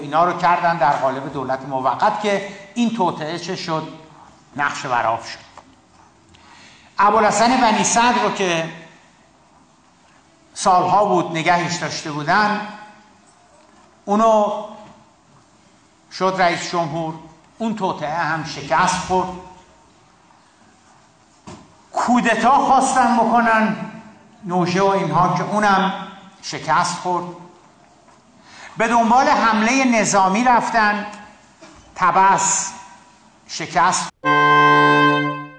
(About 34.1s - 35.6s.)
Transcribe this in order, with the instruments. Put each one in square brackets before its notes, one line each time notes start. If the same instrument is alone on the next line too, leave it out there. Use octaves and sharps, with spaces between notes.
[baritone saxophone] D3 [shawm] C5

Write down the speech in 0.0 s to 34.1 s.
اینا رو کردن در قالب دولت موقت که این توطعه چه شد؟ نقش براف شد. ابوالحسن بنی صدر رو که سالها بود نگهش داشته بودن اونو شد رئیس جمهور اون توطعه هم شکست خورد. کودتا خواستن بکنن نوژه و اینها که اونم شکست خورد. به دنبال حمله نظامی رفتن تبس شکست